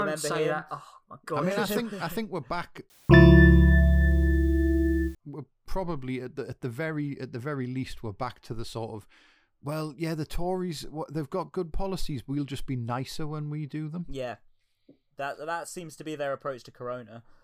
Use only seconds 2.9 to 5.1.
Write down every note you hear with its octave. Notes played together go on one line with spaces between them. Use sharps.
C#2 F3 E4 A6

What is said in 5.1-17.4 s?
We're probably at the at the very at the very least we're back to the sort of. Well, yeah, the Tories what, they've got good policies. We'll just be nicer when we do them. yeah that that seems to be their approach to corona